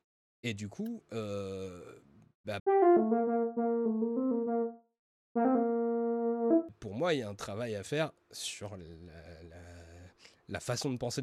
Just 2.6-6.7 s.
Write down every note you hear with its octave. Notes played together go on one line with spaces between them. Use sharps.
G4
F4
A3
A#3
A#3
A#3
A3
A#3
C4
A#3
A#3
A#3
C4
A#3
E4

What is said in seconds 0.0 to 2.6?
Et du coup, bah,